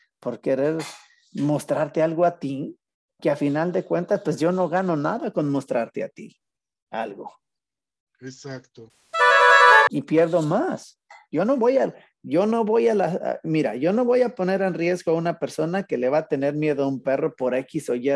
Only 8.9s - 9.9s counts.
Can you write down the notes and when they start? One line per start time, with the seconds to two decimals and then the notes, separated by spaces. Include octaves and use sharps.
9.14 E5
9.20 B4 D5
9.30 C#5 E5
9.40 B4 D5
9.50 C#5 E5
9.60 B4 D5
9.70 A4 C#5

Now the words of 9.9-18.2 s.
y pierdo más. Yo no voy a, yo no voy a la, a- mira, yo no voy a poner en riesgo a una persona que le va a tener miedo a un perro por X o Y